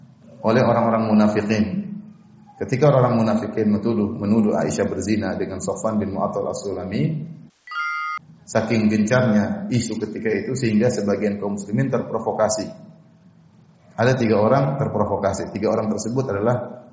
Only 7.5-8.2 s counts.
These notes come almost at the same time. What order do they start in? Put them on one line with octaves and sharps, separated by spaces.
B6 D#6 F6 C7